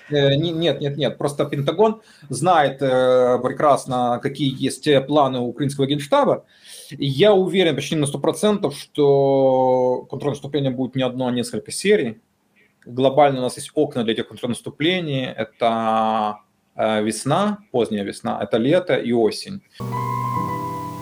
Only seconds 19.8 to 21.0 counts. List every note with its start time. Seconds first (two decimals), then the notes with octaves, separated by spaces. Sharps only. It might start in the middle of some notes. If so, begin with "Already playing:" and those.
Already playing: B2 G3 A#3 C#6
19.92 B5
19.97 C6
20.24 C6
20.34 G2 E3 G3 B5
20.48 B5